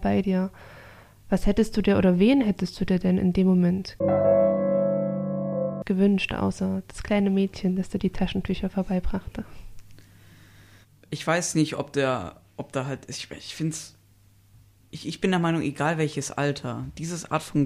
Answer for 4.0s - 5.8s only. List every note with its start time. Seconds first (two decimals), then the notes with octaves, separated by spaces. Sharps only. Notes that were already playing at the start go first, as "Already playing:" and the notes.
Already playing: G1 G2 E3 C5 C#5
4.08 E5
4.25 C#5
5.52 C5